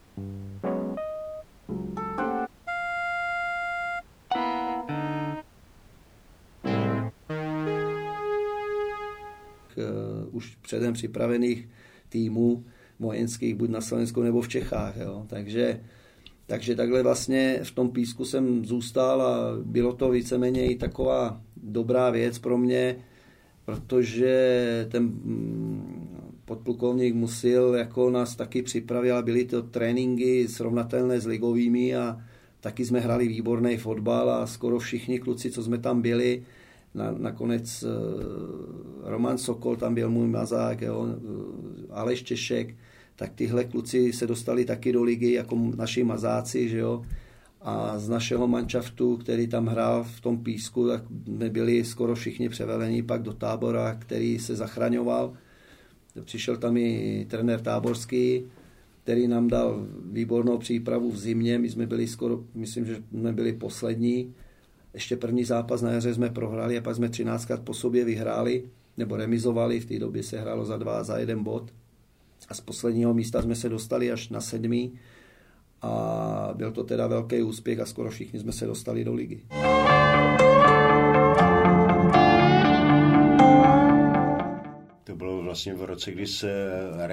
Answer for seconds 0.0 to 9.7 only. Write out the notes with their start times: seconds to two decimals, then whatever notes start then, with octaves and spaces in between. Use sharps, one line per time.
0.17 G2
0.64 F#3 G#3 B3 C#4 C#5
0.97 D#5
1.69 C#2 F#3
1.97 A4
2.18 A3 A#3 C#4 G4 C5 F#5
2.67 F5
4.31 A#3 B3 E4 F#5
4.89 D3 D#4
6.65 C2 A2 G#3 C4 E4
7.29 D#3
7.66 G#4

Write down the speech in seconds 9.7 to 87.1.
uh, už předem připravených týmů vojenských, buď na Slovensku nebo v Čechách. Jo. Takže takže takhle vlastně v tom písku jsem zůstal a bylo to víceméně i taková dobrá věc pro mě, protože ten, mm, podplukovník Musil jako nás taky připravil a byly to tréninky srovnatelné s ligovými a taky jsme hrali výborný fotbal a skoro všichni kluci, co jsme tam byli, na, nakonec uh, Roman Sokol, tam byl můj mazák, jo, uh, Aleš Češek, tak tyhle kluci se dostali taky do ligy jako naši mazáci, že jo. A z našeho manšaftu, který tam hrál v tom písku, tak my byli skoro všichni převelení pak do tábora, který se zachraňoval. Přišel tam i trenér táborský, který nám dal výbornou přípravu v zimě. My jsme byli skoro, myslím, že jsme byli poslední. Ještě první zápas na jaře jsme prohráli a pak jsme 13krát po sobě vyhráli, nebo remizovali. V té době se hrálo za dva, za jeden bod. A z posledního místa jsme se dostali až na sedmý. A byl to teda velký úspěch a skoro všichni jsme se dostali do ligy. Vlastně v roce, kdy se